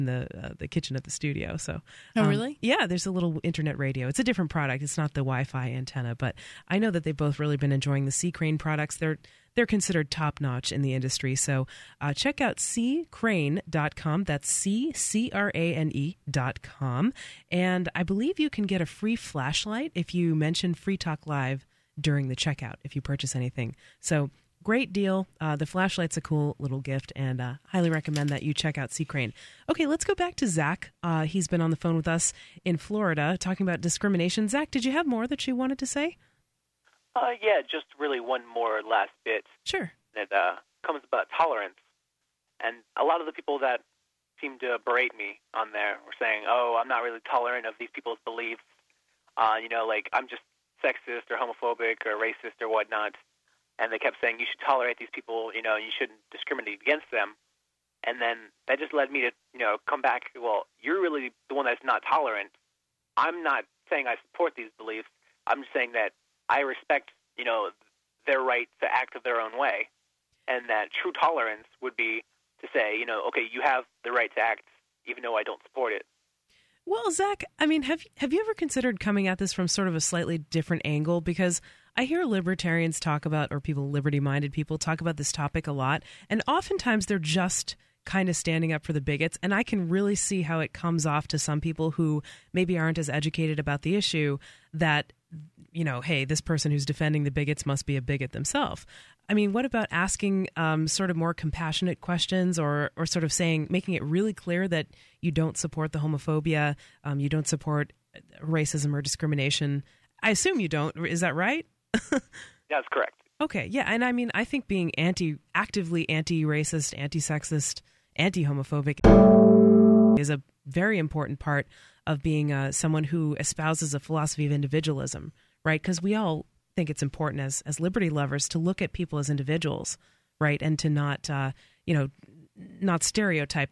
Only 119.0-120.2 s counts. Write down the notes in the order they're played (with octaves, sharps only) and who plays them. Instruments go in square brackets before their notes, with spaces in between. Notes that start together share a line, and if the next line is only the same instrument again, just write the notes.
[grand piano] A2 G3 E4 G4 [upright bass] A3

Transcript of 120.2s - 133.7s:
is a very important part of being uh, someone who espouses a philosophy of individualism, right? Because we all think it's important as as liberty lovers to look at people as individuals, right, and to not, uh, you know, not stereotype